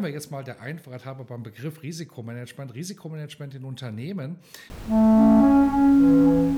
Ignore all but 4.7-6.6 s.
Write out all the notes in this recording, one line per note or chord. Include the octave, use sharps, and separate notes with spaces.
A3
C#4
C#4
C#4
E3
C#4